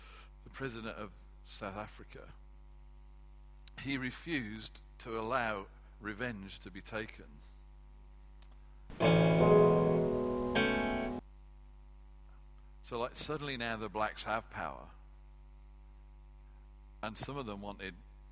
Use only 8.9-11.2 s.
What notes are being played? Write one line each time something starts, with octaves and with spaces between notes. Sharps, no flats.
A1 D2 C#4 E5 B5
B2 F#3 G#3
A3 C#4 G5